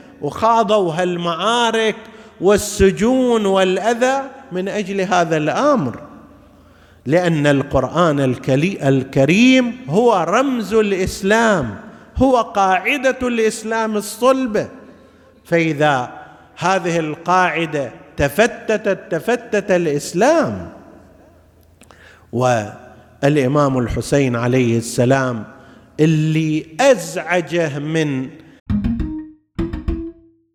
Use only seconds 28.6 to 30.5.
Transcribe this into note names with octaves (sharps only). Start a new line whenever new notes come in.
G#3
A#3
D#4
E4
D#4
E4